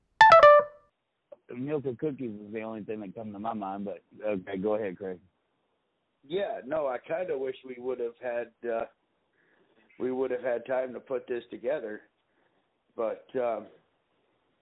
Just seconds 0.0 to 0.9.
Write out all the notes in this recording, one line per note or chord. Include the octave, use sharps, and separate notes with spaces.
A5
E5
D5